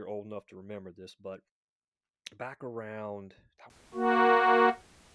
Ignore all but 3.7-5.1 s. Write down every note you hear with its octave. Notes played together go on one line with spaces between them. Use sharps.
A#3 F#4